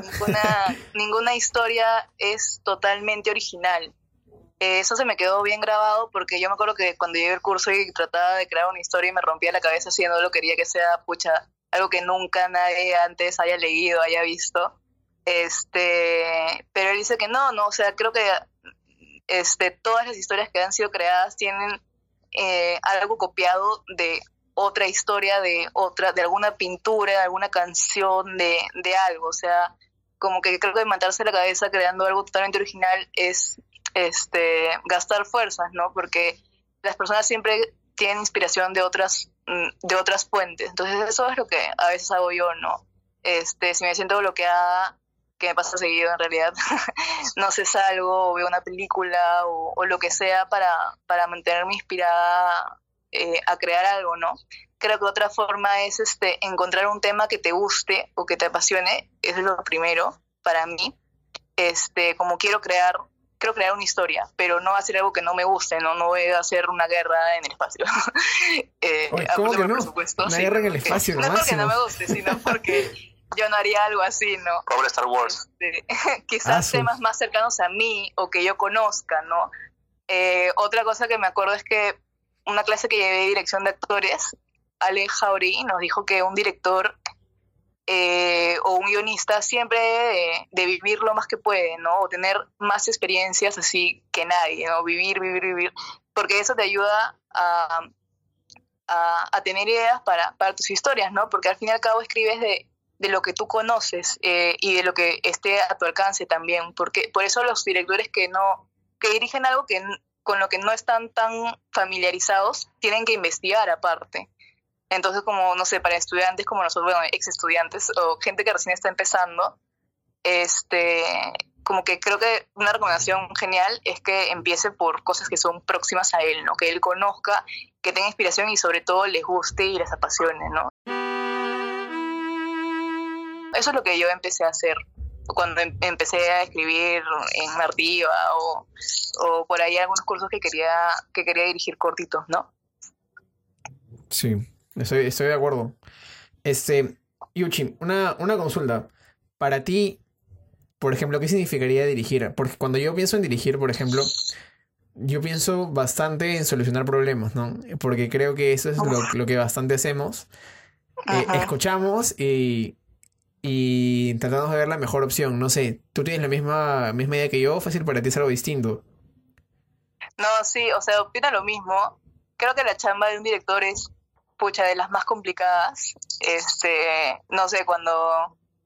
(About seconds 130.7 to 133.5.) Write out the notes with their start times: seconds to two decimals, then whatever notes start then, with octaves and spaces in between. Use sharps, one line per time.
130.87 B3 G4
131.90 E4